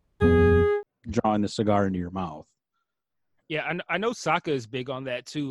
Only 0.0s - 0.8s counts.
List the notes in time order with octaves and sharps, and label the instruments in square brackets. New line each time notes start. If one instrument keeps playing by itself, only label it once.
[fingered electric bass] D#1 F2 B3 [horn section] G#4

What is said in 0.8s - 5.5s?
drawing the cigar into your mouth. yeah, I, I know Saka is big on that too.